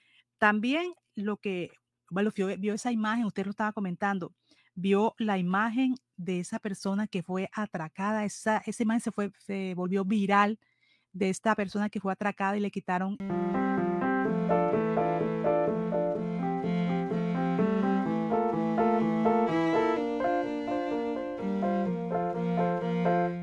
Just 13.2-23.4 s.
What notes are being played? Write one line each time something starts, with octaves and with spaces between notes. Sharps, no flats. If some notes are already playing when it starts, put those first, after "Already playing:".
Already playing: G3
F3
C4 G4
F3
C4 G4
F3 A3
D4 F4 A4 D5
E3 A3
D4 F4 A4 D5
A3
D4 F4 A4 D5
F3 A3
D4 F4 A4 D5
F3 A3
C4 G4
F3 A3
C4 G4
F3 A3
C4 G4
G3 A3
C4 G4
E3 A3
A#3 F4 A4
E3 A3
A#3 F4 A4
E3
A#3 F4 A4
E3 E4
A#3 F4 A4
A#3 D4
F4 C5
A#3
F4 C5
A#3
F4 C5
G3 A#3
F4 C5
F3 A#3
F4 A4 C5
F3 A#3
F4 A4 C5
F3 A#3
F4 A4 C5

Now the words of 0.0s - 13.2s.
También lo que, bueno, vio, vio esa imagen, usted lo estaba comentando, vio la imagen de esa persona que fue atracada, esa, esa imagen se, fue, se volvió viral de esta persona que fue atracada y le quitaron